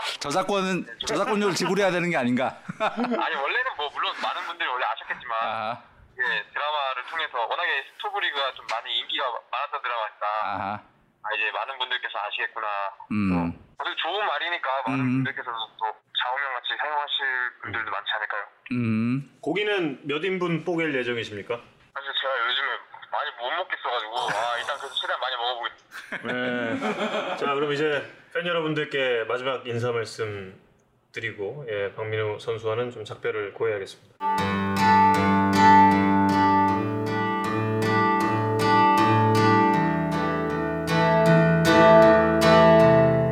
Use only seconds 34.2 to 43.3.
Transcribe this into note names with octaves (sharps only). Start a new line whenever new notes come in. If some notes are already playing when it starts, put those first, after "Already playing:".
Already playing: G3 D4 A4
G2
G3 D4 A4
G2
G3 D4 A4
G2
G3 D4 A4
A2
G3 D4
A2
G3 D4
A2
G3 D4
A2
G3 D4
E2
E3 A3 E4 G4
E2
E3 A3 E4 G4
E2
E3 A3 E4 G4
E2
E3 A3 E4 G4
C3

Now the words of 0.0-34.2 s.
저작권은 저작권료를 지불해야 되는 게 아닌가? 아니 원래는 뭐 물론 많은 분들이 원래 아셨겠지만 아하, 이게 드라마를 통해서 워낙에 스토브리그가 좀 많이 인기가 많았던 드라마니까 아하, 아 이제 많은 분들께서 아시겠구나 음, 어차피 좋은 말이니까 많은 음. 분들께서도 또 좌우명 같이 사용하실 분들도 많지 않을까요? 음, 고기는 몇 인분 뽀갤 예정이십니까? 사실 제가 요즘에 많이 못 먹겠어가지고 아 일단 그래서 최대한 많이 먹어보겠습니다 네. 자, 그럼 이제 팬 여러분들께 마지막 인사 말씀 드리고 예, 박민우 선수와는 좀 작별을 고해야겠습니다.